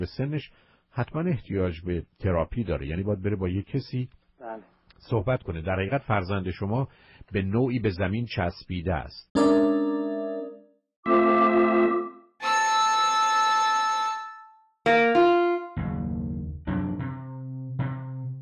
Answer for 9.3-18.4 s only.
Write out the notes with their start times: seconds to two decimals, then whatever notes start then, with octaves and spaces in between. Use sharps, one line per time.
9.35 G#3 C#4 D4 A#4 D5 E5
11.06 A3 C4 F4 E5 D6 D#6
12.42 A5 E6
14.86 A#3
15.15 F4
15.77 F#1 D#2
16.67 F#2 C3 F#3 D4
16.99 C3
17.79 C3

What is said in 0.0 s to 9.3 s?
به سنش حتما احتیاج به تراپی داره. یعنی باید بره با یه کسی بله. صحبت کنه. در حقیقت فرزند شما به نوعی به زمین چسبیده است